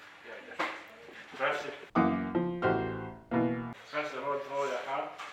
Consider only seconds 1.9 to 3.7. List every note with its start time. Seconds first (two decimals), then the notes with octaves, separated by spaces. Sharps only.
1.95 F#2 E3 A#3 F#5 D6 D#6
2.35 F3
2.62 A1 F#4 G4 C5 F6
3.31 B2 E3 A#3